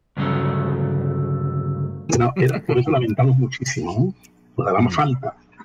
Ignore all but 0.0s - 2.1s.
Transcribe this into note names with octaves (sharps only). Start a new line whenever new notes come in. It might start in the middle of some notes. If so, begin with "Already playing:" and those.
D2 G2 C#3 F#3 A3